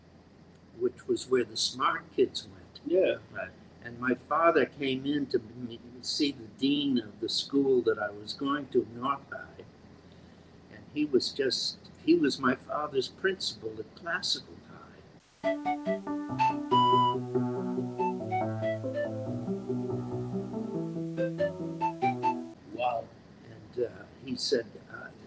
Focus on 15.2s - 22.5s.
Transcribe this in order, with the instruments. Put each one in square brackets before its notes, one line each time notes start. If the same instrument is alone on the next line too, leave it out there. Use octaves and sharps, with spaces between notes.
[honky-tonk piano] D4 [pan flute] E5
[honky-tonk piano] D4 [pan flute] F#5
[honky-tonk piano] G3 [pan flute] E5
[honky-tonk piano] D4
C2
[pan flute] A5
[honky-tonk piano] D4
[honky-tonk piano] B2 [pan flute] B5
[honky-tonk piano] B2
B2
B2
F#3
B2
[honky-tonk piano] F#3 [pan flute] A5
[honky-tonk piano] A2
[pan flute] F#5
[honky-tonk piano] A2
[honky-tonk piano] A2 [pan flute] E5
[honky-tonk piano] C4
[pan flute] D5
[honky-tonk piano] A2
B1
G3
B2
B1
B1
G3
A3
E3
E3
[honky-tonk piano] E3 [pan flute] C5
[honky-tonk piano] F#2 [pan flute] D5
[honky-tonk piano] E3
[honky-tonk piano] E4 [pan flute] A5
[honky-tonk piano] B2 [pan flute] G5
[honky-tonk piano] E4 [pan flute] A5